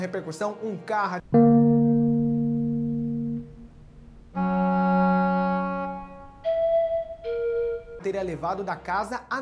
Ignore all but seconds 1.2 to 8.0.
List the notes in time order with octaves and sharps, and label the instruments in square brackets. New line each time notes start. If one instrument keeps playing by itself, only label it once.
[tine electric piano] D3 A#3
[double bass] F#3 [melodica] C#4
[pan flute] E5
A#4